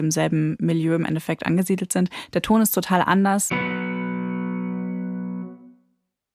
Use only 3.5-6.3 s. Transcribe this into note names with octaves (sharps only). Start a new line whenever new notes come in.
F#3 B3 B4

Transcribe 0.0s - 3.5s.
im selben Milieu im Endeffekt angesiedelt sind. Der Ton ist total anders.